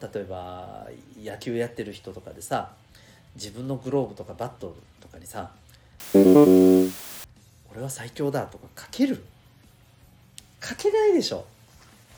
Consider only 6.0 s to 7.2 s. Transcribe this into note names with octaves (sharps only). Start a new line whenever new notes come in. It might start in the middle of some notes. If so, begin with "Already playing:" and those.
G2
F#2
D3
F#2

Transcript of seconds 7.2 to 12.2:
「俺は最強だ」とか書ける？書けないでしょ。